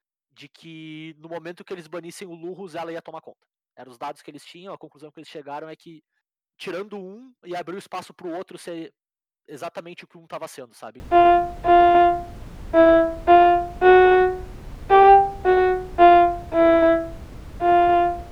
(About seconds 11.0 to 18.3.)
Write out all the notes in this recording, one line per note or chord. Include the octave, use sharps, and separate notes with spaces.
F4
F4
E4
F4
F#4
G4
F#4
F4
E4
F4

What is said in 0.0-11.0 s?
De que no momento que eles banissem o Lurrus, ela ia tomar conta. Eram os dados que eles tinham, a conclusão que eles chegaram é que, tirando um e abriu espaço pro outro ser exatamente o que um tava sendo, sabe?